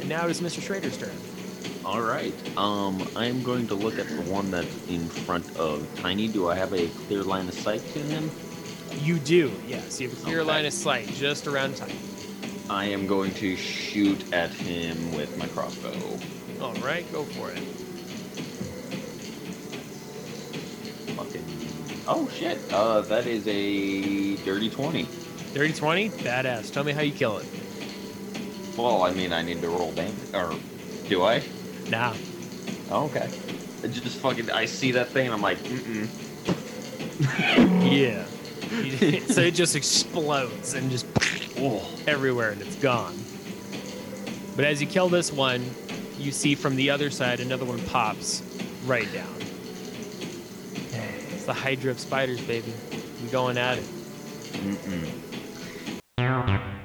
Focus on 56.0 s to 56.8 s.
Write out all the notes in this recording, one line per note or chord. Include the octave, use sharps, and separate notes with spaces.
B2
C3
B2
G2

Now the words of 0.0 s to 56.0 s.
And now it is Mr. Schrader's turn. All right. Um, I am going to look at the one that's in front of Tiny. Do I have a clear line of sight to him? You do, yes. You have a clear Okay. line of sight just around time. I am going to shoot at him with my crossbow. All right, go for it. Fucking. Oh shit. Uh, that is a dirty twenty. 30 20, badass. Tell me how you kill it. Well, I mean, I need to roll damage, or do I? Nah. Oh, okay. I just fucking. I see that thing, and I'm like, mm mm Yeah. so it just explodes and just everywhere and it's gone. But as you kill this one, you see from the other side another one pops right down. It's the Hydra of spiders, baby. We going at it. Mm-mm.